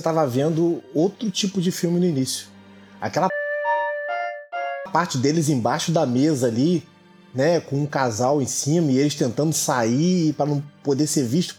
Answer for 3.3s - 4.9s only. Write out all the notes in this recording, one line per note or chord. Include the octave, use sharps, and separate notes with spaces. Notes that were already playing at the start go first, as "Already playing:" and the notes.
Already playing: D5
A#5
F5
C#5 F5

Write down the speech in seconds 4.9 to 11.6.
parte deles embaixo da mesa ali, né, com um casal em cima e eles tentando sair para não poder ser visto,